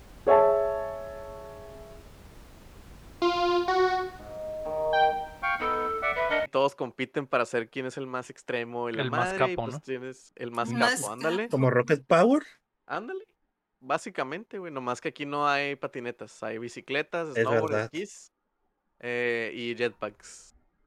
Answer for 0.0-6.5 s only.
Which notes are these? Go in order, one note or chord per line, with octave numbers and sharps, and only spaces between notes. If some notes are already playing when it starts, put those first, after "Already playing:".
G#4 C#5 E5 G#5 A5
F4
F#4
G#2
D#3 C#5 B5
G5
F5 G5 C#6
B3 D#4 A4
D5 E5 F#5
B4 E5
D4 A#4 D#5 F#5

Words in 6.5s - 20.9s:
todos compiten para ser quién es el más extremo y la El más y capo, pues ¿no? tienes el más Más capo, ándale. Como Rocket Power. Ándale. Básicamente, güey. Nomás que aquí no hay patinetas. Hay bicicletas, Es snowboard, esquís eh, y jetpacks.